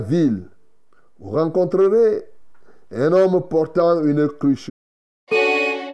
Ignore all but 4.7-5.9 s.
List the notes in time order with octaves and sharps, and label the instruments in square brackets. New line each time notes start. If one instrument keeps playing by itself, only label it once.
[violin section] C#4 D4 F#4 [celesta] A4 [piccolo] D#7